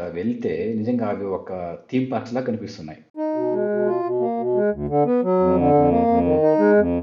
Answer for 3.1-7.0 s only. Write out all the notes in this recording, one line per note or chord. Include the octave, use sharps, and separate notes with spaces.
D#4
B2
G#3
B2
F4
B2
A#3
B2
G#3
D2
D3
B3
F#3
F2
D3
F2
A#3
F2
D#3
D#4
G#3
F2